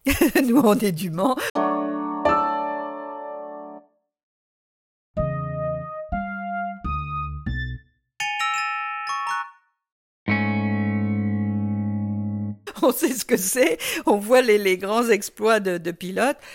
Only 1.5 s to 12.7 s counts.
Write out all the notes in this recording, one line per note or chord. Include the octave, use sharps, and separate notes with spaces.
F#3 A3 D4
D5 A5 E6
E2 C#3 D#5
G3 F5
D2 D#6
B1 A6
G#5 A6 C#7 D#7 F7 G7
E6 A#6 D7 F7
A6 D#7 E7
C#6 A6
A#5 C#6 F#6
G#2 A3 C#4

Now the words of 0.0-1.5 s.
nous on est du Mans,